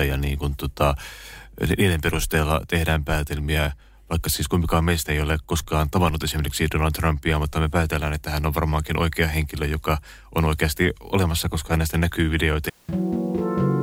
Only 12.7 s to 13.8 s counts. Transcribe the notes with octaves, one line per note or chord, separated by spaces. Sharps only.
E3 F#3
A#3
F4 A4
C#3 F#3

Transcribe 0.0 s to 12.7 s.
ja niin kuin tota, niiden perusteella tehdään päätelmiä, vaikka siis kumpikaan meistä ei ole koskaan tavannut esimerkiksi Donald Trumpia, mutta me päätellään, että hän on varmaankin oikea henkilö, joka on oikeasti olemassa, koska hänestä näkyy videoita